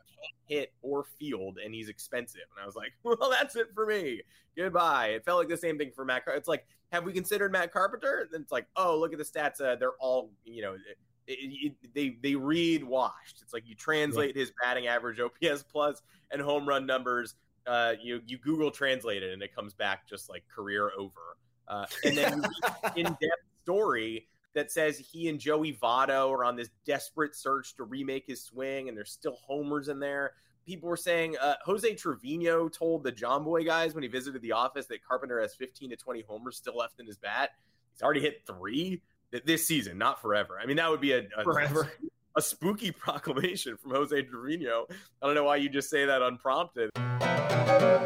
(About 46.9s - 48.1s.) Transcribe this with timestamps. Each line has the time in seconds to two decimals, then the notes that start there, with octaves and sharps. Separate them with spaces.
46.96 B2
47.21 F3 B3 E5 A#5
47.37 D3
47.50 B2 D#3 B3
47.66 C#4 D#4 C#5 G5
47.79 F#3 G3 A#3 C#4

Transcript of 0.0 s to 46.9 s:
"He can't hit or field, and he's expensive." And I was like, "Well, that's it for me. Goodbye." It felt like the same thing for Matt. Car- it's like, have we considered Matt Carpenter? And it's like, oh, look at the stats. Uh, they're all, you know, it, it, they they read washed. It's like you translate yeah. his batting average, OPS plus, and home run numbers. Uh, you you Google translate it, and it comes back just like career over. Uh, and then in depth story that says he and Joey Votto are on this desperate search to remake his swing, and there's still homers in there. People were saying uh, Jose Trevino told the John Jomboy guys when he visited the office that Carpenter has 15 to 20 homers still left in his bat. He's already hit three this season, not forever. I mean, that would be a, a forever. A spooky proclamation from Jose Trevino. I don't know why you just say that unprompted.